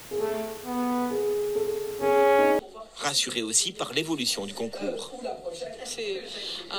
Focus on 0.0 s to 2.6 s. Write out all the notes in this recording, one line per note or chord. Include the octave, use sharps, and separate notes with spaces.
G#4
A3 A4
B3
G#4
A4
C#4 G#4
D#4